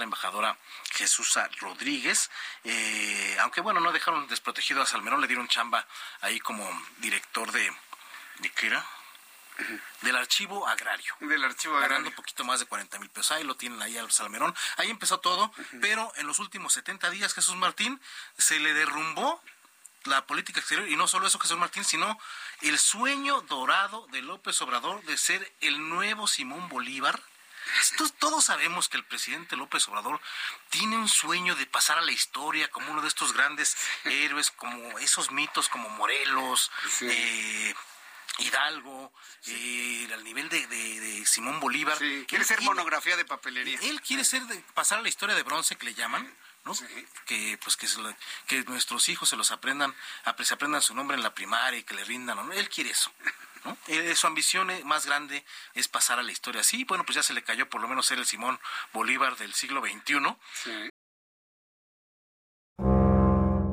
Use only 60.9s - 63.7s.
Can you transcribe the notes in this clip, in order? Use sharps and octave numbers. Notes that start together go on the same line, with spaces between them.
C2 F2